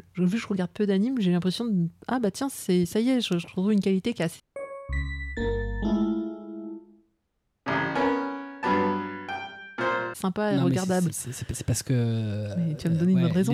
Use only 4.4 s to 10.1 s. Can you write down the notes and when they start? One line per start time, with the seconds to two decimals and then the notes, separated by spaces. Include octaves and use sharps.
4.56 C#5
4.89 C#2 B6
5.37 G1 A#3 A6
5.82 G#3 A3 E4 F4
7.66 A1 C#3
7.95 B3 C#4 A#4
8.63 G2 F#3 B3 A5
9.29 G5
9.78 A#2 C5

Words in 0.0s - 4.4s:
je, vu que je regarde peu d'animes, j'ai l'impression de. Ah bah tiens, c'est ça y est, je, je trouve une qualité qui est assez